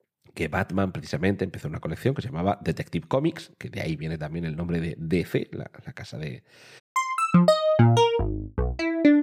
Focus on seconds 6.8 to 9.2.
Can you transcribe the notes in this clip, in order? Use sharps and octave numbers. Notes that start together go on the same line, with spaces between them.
C6
E6
F3
D#5
A#2
A#4
G#1
B1
E4
D4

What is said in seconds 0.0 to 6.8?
que Batman precisamente empezó una colección que se llamaba Detective Comics, que de ahí viene también el nombre de DC, la, casa de,